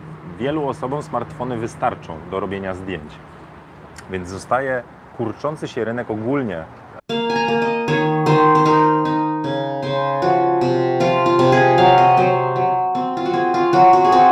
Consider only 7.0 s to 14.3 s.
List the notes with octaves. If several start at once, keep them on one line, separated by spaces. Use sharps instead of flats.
A#3 F5
G#5
A#5
A#3
D#5
D#3 C#5
D#3 C5
C5
D#4 A#4
D#4
C#3
C#3 C5
F3 F#4
C3
F3 F4
F4
C3
G#4
F#3 F5
D#5
F#3 C5
F#3
C4
F4
F#4
C4 G#4
F4
F#3 F#4
F#4
G#4
C4 F#4